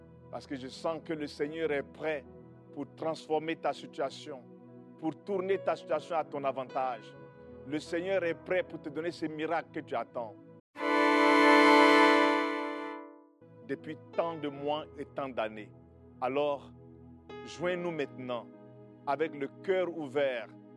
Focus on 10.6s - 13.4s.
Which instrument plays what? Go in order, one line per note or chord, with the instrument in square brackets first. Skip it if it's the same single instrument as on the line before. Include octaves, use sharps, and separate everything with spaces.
[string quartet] D4 E4 A4 B4 D5 C6